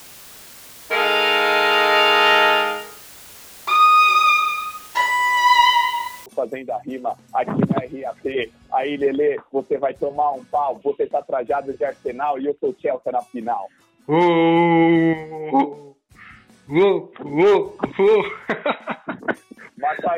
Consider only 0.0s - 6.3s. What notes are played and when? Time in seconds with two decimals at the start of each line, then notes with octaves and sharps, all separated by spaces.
0.91 G#3 D#4 A4 A#4 D#5 F5
3.68 D#6
4.95 B5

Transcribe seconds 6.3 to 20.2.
fazendo a rima aqui na RAP. Aí, Lele, você vai tomar um pau. Você tá trajado de Arsenal e eu sou Chelsea na final. Uh, uh, uh, Mata